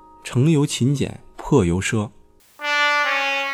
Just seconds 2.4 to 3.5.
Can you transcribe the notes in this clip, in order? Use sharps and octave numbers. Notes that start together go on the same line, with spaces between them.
D4
C#4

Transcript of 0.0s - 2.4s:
成由勤俭，破由奢。